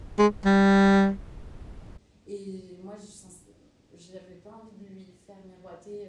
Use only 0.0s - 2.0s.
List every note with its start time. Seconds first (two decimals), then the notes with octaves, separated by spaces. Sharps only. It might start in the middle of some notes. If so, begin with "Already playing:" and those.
0.19 G#3
0.45 G3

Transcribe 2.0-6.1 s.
Et moi, je n'avais pas envie de lui faire miroiter